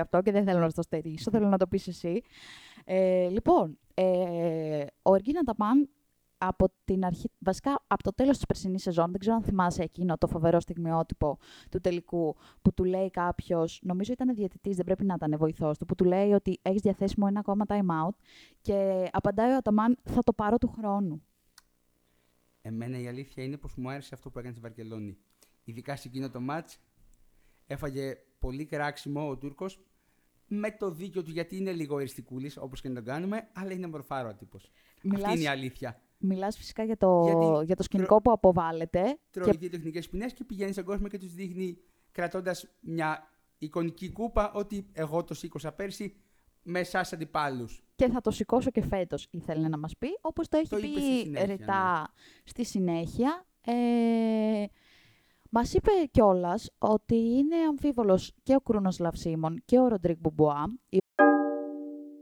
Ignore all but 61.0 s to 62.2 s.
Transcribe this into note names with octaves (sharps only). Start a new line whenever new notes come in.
C#4 D4 F#4 A4 A#4 D5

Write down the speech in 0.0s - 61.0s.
αυτό και δεν θέλω να το στερήσω, θέλω να το πεις εσύ. Ε, λοιπόν, ε, ο Εργίνα Ταπάν από την αρχή, βασικά από το τέλος της περσινής σεζόν, δεν ξέρω αν θυμάσαι εκείνο το φοβερό στιγμιότυπο του τελικού, που του λέει κάποιος, νομίζω ήταν διαιτητής, δεν πρέπει να ήταν βοηθός του, που του λέει ότι έχεις διαθέσιμο ένα ακόμα time out και απαντάει ο Αταμάν, θα το πάρω του χρόνου. Εμένα η αλήθεια είναι πως μου άρεσε αυτό που έκανε στη Βαρκελόνη. Ειδικά σε εκείνο το μάτς, έφαγε πολύ κράξιμο ο Τούρκος, με το δίκιο του γιατί είναι λίγο εριστικούλης, όπως και να τον κάνουμε, αλλά είναι μορφάρο τύπος. Αυτή είναι η αλήθεια. Μιλάς φυσικά για το, για το σκηνικό τρο... που αποβάλλεται. Τρώει και... δύο τεχνικές ποινέ και πηγαίνει στον κόσμο και τους δείχνει κρατώντας μια εικονική κούπα ότι εγώ το σήκωσα πέρσι με εσάς αντιπάλους. Και θα το σηκώσω και φέτος, ήθελε να μας πει, όπως το έχει το πει ρητά ναι. στη συνέχεια. Ε, Μας είπε κιόλας ότι είναι αμφίβολος και ο Κρούνος Λαυσίμων και ο Ροντρίκ Μπουμπουά, οι